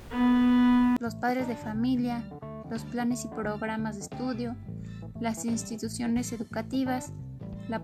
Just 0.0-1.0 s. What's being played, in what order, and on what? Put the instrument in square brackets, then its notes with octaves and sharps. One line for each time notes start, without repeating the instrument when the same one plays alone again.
[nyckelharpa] B3